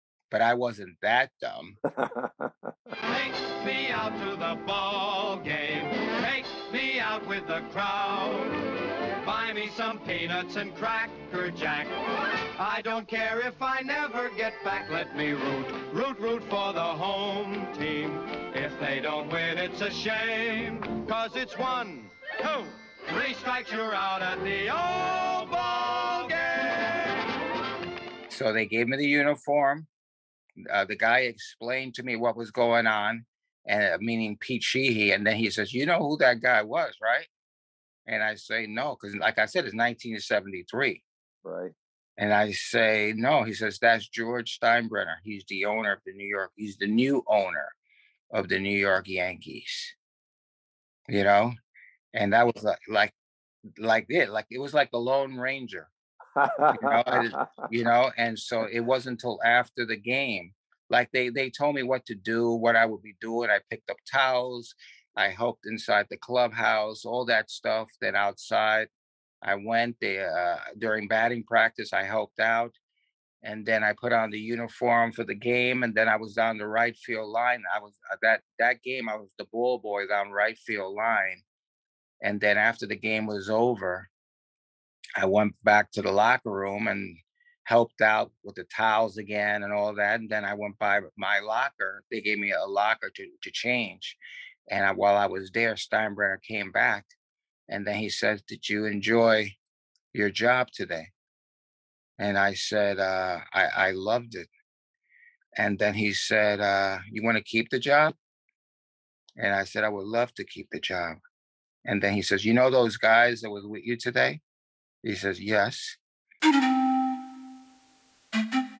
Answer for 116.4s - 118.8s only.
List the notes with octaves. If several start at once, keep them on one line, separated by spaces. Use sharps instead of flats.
D#4
C#4
C4
A3
C4